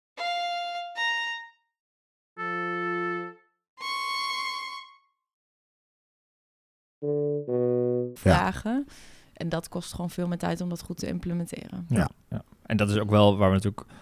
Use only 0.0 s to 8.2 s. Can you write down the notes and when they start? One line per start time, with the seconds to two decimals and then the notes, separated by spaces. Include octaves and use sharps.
0.17 F5
0.96 A#5
2.39 F3 A4
3.80 C6 C#6
7.02 D3
7.48 B2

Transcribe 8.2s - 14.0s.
vragen. En dat kost gewoon veel meer tijd om dat goed te implementeren. Ja. ja. En dat is ook wel waar we natuurlijk